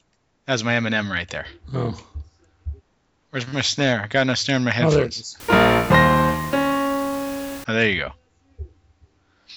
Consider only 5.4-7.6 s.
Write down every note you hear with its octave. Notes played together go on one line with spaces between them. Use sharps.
A#1 F3 F4 A#4
D#2 C5 C6 A#6
C#4